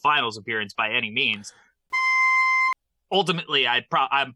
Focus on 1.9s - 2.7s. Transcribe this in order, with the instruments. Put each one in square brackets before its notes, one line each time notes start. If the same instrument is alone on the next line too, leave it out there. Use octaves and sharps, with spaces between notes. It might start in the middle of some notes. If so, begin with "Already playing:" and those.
[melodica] C6